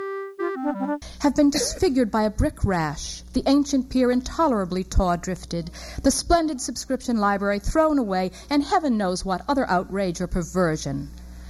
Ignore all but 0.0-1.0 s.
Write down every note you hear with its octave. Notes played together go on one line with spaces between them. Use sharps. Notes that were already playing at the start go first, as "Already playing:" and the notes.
Already playing: G4
F4 G4
C4
D4
G3 C4
D4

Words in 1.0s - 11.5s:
have been disfigured by a brick rash, the ancient pier intolerably taw drifted, the splendid subscription library thrown away, and heaven knows what other outrage or perversion.